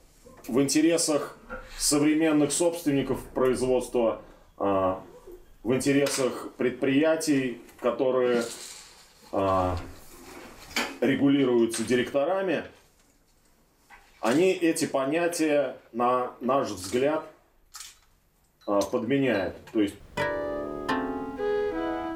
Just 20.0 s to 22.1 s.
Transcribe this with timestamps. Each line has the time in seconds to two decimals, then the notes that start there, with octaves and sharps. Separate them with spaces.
20.17 D2 E4 G#4 A#4 B4 D5
20.89 A3 C4 C#4 F4
21.38 G#4 B4
21.74 E4 G#4 D#5 F#5